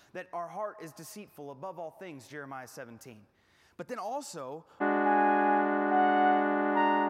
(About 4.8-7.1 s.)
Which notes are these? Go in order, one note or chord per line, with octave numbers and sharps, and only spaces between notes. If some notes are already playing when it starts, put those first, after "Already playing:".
Already playing: G#3 D4 F#4
G#5
F#5
A#5